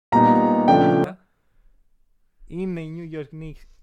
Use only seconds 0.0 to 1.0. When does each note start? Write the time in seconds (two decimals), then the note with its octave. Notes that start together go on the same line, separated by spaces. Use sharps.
0.12 A#2 G3 B3 D#4 A#5
0.68 C#3 F3 A3 D4 G5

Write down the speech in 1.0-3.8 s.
ωραία. Είναι η New York Knicks